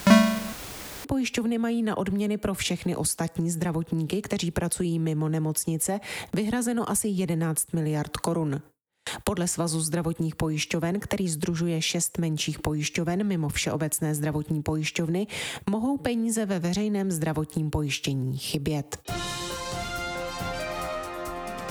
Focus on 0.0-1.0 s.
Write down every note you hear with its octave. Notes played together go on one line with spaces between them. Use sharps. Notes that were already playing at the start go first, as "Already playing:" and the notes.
G3 A3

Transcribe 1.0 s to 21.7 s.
pojišťovny mají na odměny pro všechny ostatní zdravotníky, kteří pracují mimo nemocnice, vyhrazeno asi 11 miliard korun. Podle Svazu zdravotních pojišťoven, který združuje šest menších pojišťoven mimo všeobecné zdravotní pojišťovny, mohou peníze ve veřejném zdravotním pojištění chybět.